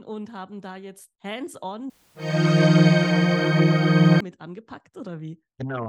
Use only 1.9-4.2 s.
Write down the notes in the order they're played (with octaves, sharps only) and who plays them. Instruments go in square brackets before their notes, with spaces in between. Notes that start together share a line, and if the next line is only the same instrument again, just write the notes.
[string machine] D#3 F3 D#5 G6 C#7